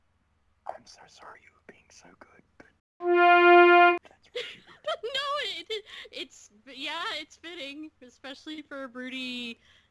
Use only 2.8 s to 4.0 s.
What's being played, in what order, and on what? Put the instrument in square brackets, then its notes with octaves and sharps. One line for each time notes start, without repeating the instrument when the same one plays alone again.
[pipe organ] F4